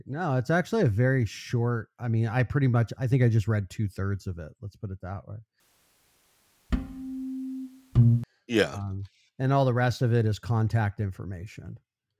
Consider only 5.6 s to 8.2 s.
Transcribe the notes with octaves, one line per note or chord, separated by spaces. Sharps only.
C4
A#2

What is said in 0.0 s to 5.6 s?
No, it's actually a very short. I mean, I pretty much. I think I just read two thirds of it. Let's put it that way.